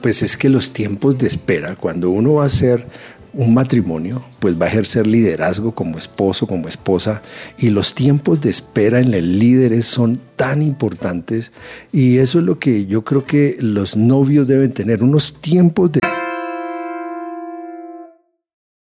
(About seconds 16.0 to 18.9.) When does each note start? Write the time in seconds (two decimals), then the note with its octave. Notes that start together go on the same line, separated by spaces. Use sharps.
16.03 E4 F4 C5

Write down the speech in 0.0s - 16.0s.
pues es que los tiempos de espera, cuando uno va a ser un matrimonio, pues va a ejercer liderazgo como esposo, como esposa, y los tiempos de espera en el líderes son tan importantes, y eso es lo que yo creo que los novios deben tener, unos tiempos de